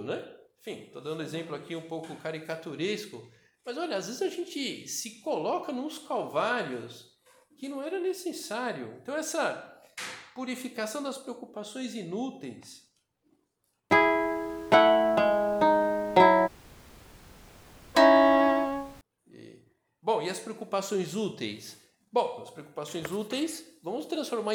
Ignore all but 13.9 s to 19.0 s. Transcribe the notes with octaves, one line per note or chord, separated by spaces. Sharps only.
E4 G#4
A3 E4 F#5
G#3
D#4
F#3 E4
C#4 D#4 E4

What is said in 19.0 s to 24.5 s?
Bom, e as preocupações úteis? Bom, as preocupações úteis vamos transformar